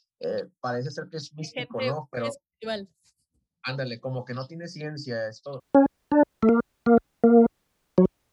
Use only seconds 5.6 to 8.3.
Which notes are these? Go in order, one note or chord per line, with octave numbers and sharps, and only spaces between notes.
C#4
D4
A3
A#3
A#3
A#3
F#3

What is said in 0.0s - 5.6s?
Eh, parece ser que es místico, ¿no? Pero... Ándale, como que no tiene ciencia esto.